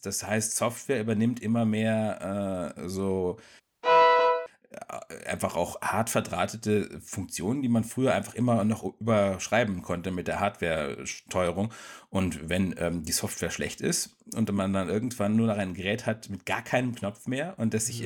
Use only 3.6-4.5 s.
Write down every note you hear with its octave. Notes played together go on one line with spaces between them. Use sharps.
B4 E5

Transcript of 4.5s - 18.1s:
äh, einfach auch hart verdrahtete Funktionen, die man früher einfach immer noch überschreiben konnte mit der Hardware-Steuerung. Und wenn ähm, die Software schlecht ist und man dann irgendwann nur noch ein Gerät hat mit gar keinem Knopf mehr und das sich mhm.